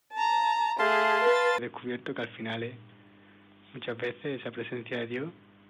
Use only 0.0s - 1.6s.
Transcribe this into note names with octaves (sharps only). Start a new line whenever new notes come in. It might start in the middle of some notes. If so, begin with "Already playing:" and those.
A5 A#5
A3 G#4 F5 A5 C6
B4 A6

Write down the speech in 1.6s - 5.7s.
descubierto que al final es muchas veces esa presencia de Dios